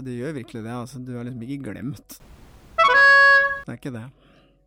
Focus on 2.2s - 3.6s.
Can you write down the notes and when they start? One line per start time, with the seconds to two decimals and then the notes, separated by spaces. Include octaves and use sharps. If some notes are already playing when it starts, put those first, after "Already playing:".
2.79 E5
2.84 C#6
2.89 B4
2.94 C#5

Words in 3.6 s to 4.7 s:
Det er ikke det.